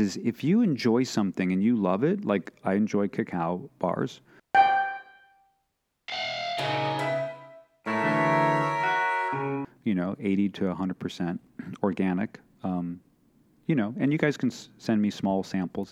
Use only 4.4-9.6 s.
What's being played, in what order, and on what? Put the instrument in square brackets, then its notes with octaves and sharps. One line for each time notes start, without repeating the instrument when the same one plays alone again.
[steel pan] G5
[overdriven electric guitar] F5 F#5
[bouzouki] A#2 F#3 D#4 [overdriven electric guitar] C#3
[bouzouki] B3 E4 G5
[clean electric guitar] A2 A3 E4 [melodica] A#4 C#5 E5
[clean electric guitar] D2 E3 A3
F#4
C#3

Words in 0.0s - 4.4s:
Is if you enjoy something and you love it, like I enjoy cacao bars,